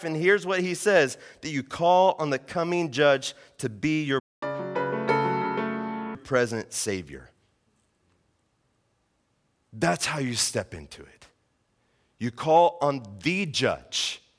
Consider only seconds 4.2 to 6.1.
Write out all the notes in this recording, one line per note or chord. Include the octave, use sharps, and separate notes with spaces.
C#3 D5
F#3
C#3 B4
A3
C#3 A4
F#3
C#3
A3